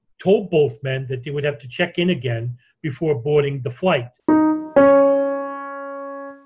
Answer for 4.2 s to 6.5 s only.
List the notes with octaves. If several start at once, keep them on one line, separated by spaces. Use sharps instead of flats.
D#4
C#4